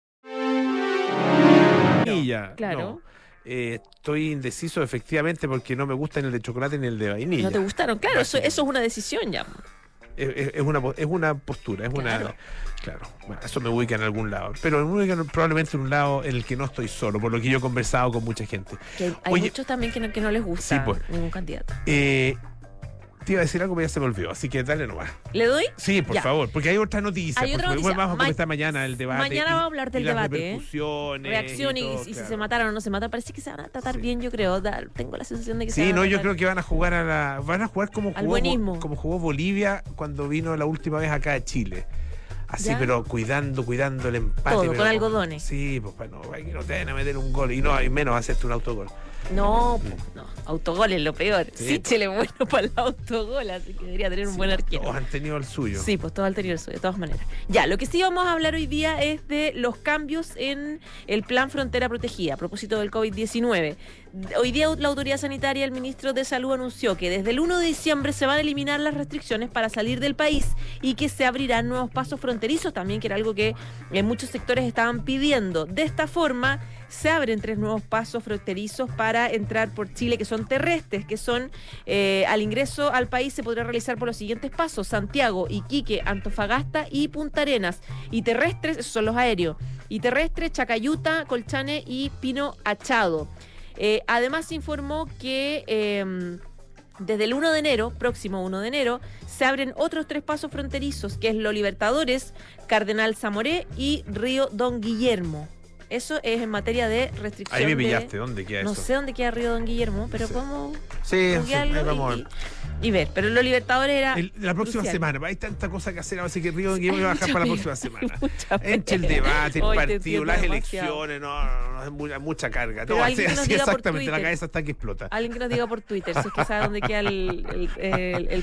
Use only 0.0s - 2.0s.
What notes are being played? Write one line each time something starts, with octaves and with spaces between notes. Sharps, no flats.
C4 A4
F#4 G4
C#3 F3 F#3 G#3 D4 D#4
G#2 B2 D#3 F#3 A3 E4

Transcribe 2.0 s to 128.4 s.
vainilla. claro. no. Eh, estoy indeciso efectivamente porque no me gusta ni el de chocolate ni el de vainilla. ¿No te gustaron? Claro, eso, es una decisión ya. Es, es- es una, es una postura, es Claro. una. Claro, bueno, eso me ubica en algún lado. Pero me ubica en- probablemente en un lado en el que no estoy solo, por lo que yo he conversado con mucha gente. Que hay hay Oye, muchos también que no, que no les gusta Sí, pues. ningún candidato. eh, te iba a decir algo, pero ya se me olvidó, así que dale nomás. ¿Le doy? Sí, por Ya. favor, porque hay otra noticia. Hay otra noticia. Vamos a comentar mañana el debate. mañana vamos a hablar del y las debate, ¿eh? repercusiones. Reacción y, todo, y si claro. se mataron o no se mataron. Parece que se van a tratar Sí. bien, yo creo. Da- tengo la sensación de que se Sí, van a no, yo tratar- creo que van a jugar a la. Van a jugar como Al jugó, buenismo. como jugó Bolivia cuando vino la última vez acá a Chile. Así, ¿Ya? pero cuidando, cuidando el empate. Todo, pero con algodones. Sí, pues no, para que no te vayan a meter un gol. Y no, y menos hacerte un autogol. No, no. Autogol es lo peor. Sí. Chile bueno para el autogol, así que debería tener un buen arquero. Todos han tenido el suyo. Sí, pues todo anterior, de todas maneras. Ya, lo que sí vamos a hablar hoy día es de los cambios en el plan Frontera Protegida a propósito del COVID-19. Hoy día la autoridad sanitaria, el ministro de Salud anunció que desde el 1 de diciembre se van a eliminar las restricciones para salir del país y que se abrirán nuevos pasos fronterizos también, que era algo que en muchos sectores estaban pidiendo. De esta forma se abren tres nuevos pasos fronterizos para entrar por Chile que son terrestres, que son eh, al ingreso al país se podrá realizar por los siguientes pasos, Santiago, Iquique, Antofagasta y Punta Arenas. Y terrestres, esos son los aéreos. Y terrestres, Chacayuta, Colchane y Pino Achado. Eh, además se informó que... eh, desde el 1 de enero, próximo 1 de enero, se abren otros tres pasos fronterizos, que es Lo Libertadores, Cardenal Zamoré y Río Don Guillermo. Eso es en materia de restricción. Ahí me de- pillaste, ¿dónde queda no eso? sé dónde queda Río Don Guillermo, pero Sí. podemos Sí, sí, ahí vamos a ver. Y ver. Pero Lo Libertadores era. El- la próxima crucial. semana, hay tanta cosa que hacer, así que Río Hay va a bajar para la próxima semana. Entre el debate, el Hoy partido, las demasiado. elecciones, no, no, no, es mucha, mucha carga. Pero No, sí, que sí, diga por exactamente, la cabeza está que explota. Alguien que nos diga por Twitter, si es que sabe dónde queda el, el- el-